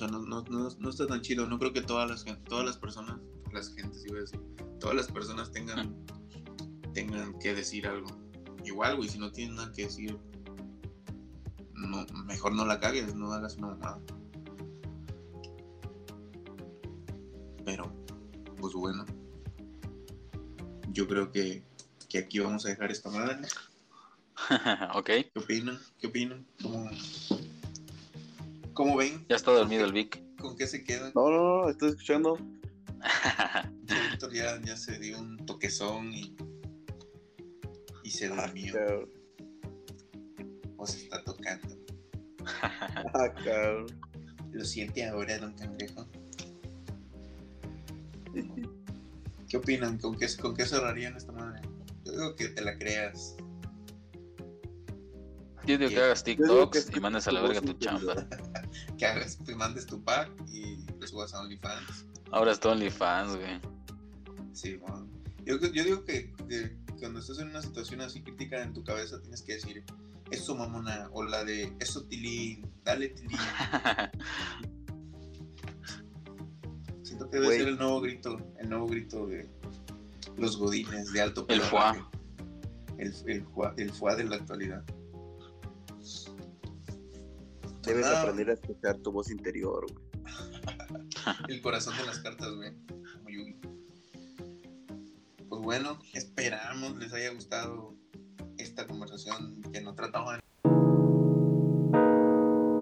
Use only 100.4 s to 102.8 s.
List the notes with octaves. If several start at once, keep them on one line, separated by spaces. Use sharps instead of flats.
C#3 E3 A#3 D#4 G#4
A#3 D#4 G#4 B4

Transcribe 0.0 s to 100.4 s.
sea, no, no, no, no está tan chido. No creo que todas las, todas las personas, las gentes, iba a decir, todas las personas tengan, tengan que decir algo. Igual, güey, si no tienen nada que decir, no, mejor no la cagues, no hagas una mamada. Pero, pues bueno, yo creo que, que aquí vamos a dejar esta madre. ok, ¿Qué opinan? ¿Qué opinan? ¿Cómo, cómo ven? ya está dormido el Vic. ¿Con qué se quedan? No, no, no, estoy escuchando. Ya Víctor ya, ya se dio un toquezón y, y se Ah, durmió. O se está tocando. Ah, cabrón. Lo siente ahora, don Cangrejo. ¿Qué opinan? ¿Con qué, ¿Con qué cerrarían esta madre? Yo digo que te la creas. Yo digo que hagas que TikToks y mandes a la verga tu chamba. Que hagas, te mandes tu pack y lo subas a OnlyFans. Ahora es OnlyFans, güey. Sí, bueno. Yo, yo digo que, que cuando estás en una situación así crítica en tu cabeza tienes que decir, eso mamona, o la de, eso tilín, dale tilín. Siento que debe Güey. ser el nuevo grito, el nuevo grito de los godines de alto El fuá. El, el, el fuá de la actualidad. Debes Nada. aprender a escuchar tu voz interior, güey. El corazón de las cartas, güey. Como Yugi. Pues bueno, esperamos les haya gustado esta conversación que no tratamos de